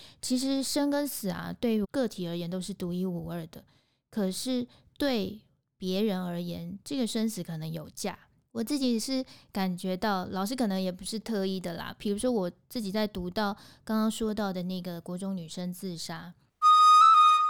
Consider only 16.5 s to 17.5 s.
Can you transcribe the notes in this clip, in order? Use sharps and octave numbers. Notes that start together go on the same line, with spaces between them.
D#6
E6
D#6